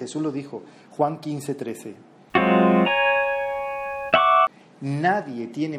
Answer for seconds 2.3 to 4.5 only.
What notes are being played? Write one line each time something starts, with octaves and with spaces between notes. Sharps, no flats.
F#3 G#3 C4 F4 F#4
C#5 G#5 A#5
E5 F#5 C#6 D6